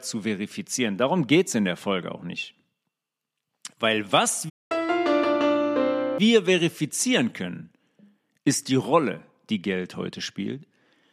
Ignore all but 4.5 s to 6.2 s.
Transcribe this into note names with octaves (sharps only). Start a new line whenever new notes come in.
E4 E5
F4 F5
D4 D5
D4 D5
D4 D5
C4 C5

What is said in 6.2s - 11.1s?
wir verifizieren können, ist die Rolle, die Geld heute spielt